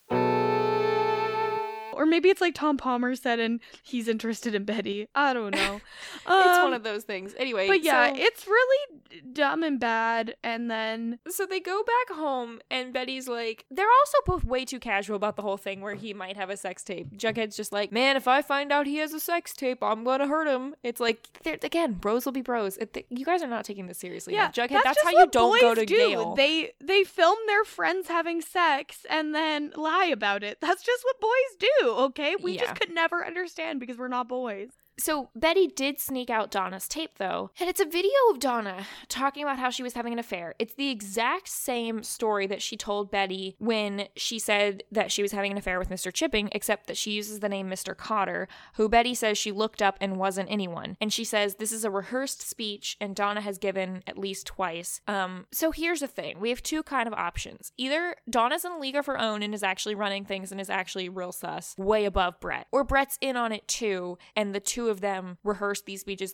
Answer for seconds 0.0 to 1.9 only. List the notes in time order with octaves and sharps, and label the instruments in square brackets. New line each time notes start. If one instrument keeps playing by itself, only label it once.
[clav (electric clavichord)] B2 F#3 B3 [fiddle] A3 [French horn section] G#4 [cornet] A4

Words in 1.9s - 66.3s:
Or maybe it's like Tom Palmer said, and he's interested in Betty. I don't know. it's Um, one of those things. Anyway, But yeah, so, it's really dumb and bad. And then so they go back home, and Betty's like, they're also both way too casual about the whole thing where he might have a sex tape. Jughead's just like, man, if I find out he has a sex tape. I'm gonna hurt him. It's like again, bros will be bros. It, you guys are not taking this seriously. Yeah, Jughead. that's, That's, how you don't go to do. Gale. They they film their friends having sex and then lie about it. That's just what boys do. Okay, we Yeah. just could never understand because we're not boys. So Betty did sneak out Donna's tape though, and it's a video of Donna talking about how she was having an affair. It's the exact same story that she told Betty when she said that she was having an affair with Mr. Chipping, except that she uses the name Mr. Cotter, who Betty says she looked up and wasn't anyone. And she says this is a rehearsed speech and Donna has given at least twice. Um, so here's the thing. We have two kind of options. Either Donna's in a league of her own and is actually running things and is actually real sus, way above Brett. Or Brett's in on it too, and the two of them rehearsed these speeches.